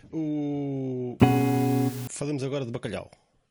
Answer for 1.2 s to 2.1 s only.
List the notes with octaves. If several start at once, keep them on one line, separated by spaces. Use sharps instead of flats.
B2 C#4 G#4 F#5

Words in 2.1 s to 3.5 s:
Falamos agora de bacalhau